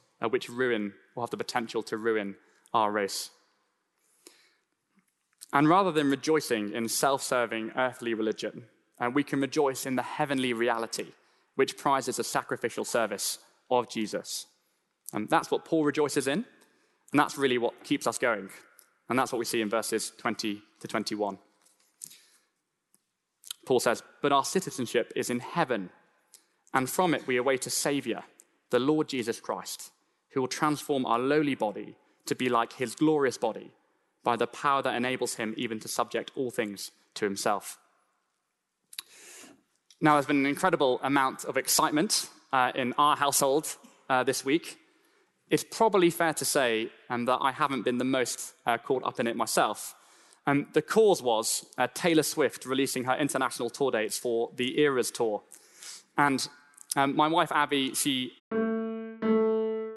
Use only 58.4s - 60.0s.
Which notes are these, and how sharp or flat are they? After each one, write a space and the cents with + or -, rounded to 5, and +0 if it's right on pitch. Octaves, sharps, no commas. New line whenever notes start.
A3 +30
A3 +5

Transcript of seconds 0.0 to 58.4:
uh, which ruin or have the potential to ruin our race. And rather than rejoicing in self serving earthly religion, uh, we can rejoice in the heavenly reality which prizes the sacrificial service of Jesus. And that's what Paul rejoices in, and that's really what keeps us going. And that's what we see in verses 20 to 21. Paul says, But our citizenship is in heaven, and from it we await a Savior, the Lord Jesus Christ, who will transform our lowly body to be like his glorious body by the power that enables him even to subject all things to himself. Now, there's been an incredible amount of excitement uh, in our household uh, this week. It's probably fair to say um, that I haven't been the most uh, caught up in it myself. Um, the cause was uh, Taylor Swift releasing her international tour dates for the Eras Tour. And um, my wife Abby, she